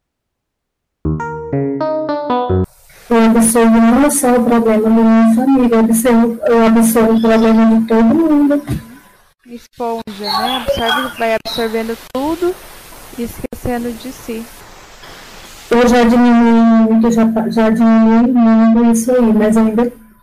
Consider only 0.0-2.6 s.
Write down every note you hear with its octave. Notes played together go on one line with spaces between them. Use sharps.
D#2
A#4
C#3
D#4
D4
B3
F#2